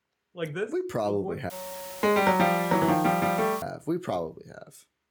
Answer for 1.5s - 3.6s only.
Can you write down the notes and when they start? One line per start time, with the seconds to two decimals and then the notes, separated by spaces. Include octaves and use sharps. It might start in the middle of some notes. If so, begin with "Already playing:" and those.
Already playing: F#3
2.03 G#3
2.16 G3
2.27 F#3
2.39 F3 G3
2.71 E3 F#3
2.82 E3
2.88 D#3 F3
3.04 F3 G3
3.22 F3 G3
3.38 G3 A3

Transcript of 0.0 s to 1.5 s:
like this. We probably before.